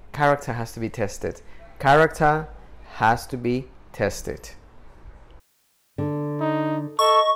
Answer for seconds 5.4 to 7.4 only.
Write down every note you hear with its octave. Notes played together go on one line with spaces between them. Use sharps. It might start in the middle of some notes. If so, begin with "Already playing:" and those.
D3
D#4
A4 D#5 C#6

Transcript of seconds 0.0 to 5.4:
character has to be tested. Character has to be tested.